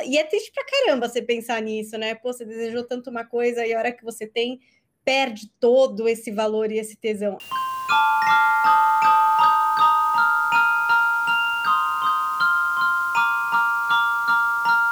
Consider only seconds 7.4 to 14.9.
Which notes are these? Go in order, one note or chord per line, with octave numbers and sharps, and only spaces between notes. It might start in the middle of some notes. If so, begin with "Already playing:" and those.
Already playing: F7
C6 G6
A5 D6 F6 D#7
A#6
A5 D6 F6 C7
A5 D#6 G6
A5 D#6 G6 D7
A#5 D#6 G6
A#5 D#6 G6
A#5 F6
A#5 F6 D#7
A#5 F6
A#5 F6 F7
C6 D#6 G6
C6 D#6 G6
C6 F6 G7
C6 F6
A#5 D6 F6 D#7
A#5 D6 F6
A#5 D6 F6
A#5 D6 F6
A#5 F6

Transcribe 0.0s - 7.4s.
E é triste pra caramba você pensar nisso, né? Pô, você desejou tanto uma coisa e a hora que você tem, perde todo esse valor e esse tesão.